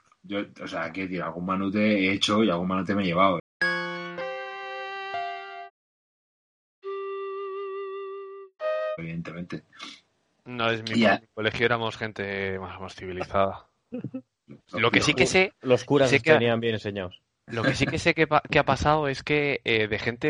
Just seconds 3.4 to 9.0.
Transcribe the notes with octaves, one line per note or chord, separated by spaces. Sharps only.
F3 C#6 F#6 G#6
G4 C5
F5
G4
C5 D#5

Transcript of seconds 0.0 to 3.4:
yo, o sea, que decir, algún manute he hecho y algún manute me he llevado,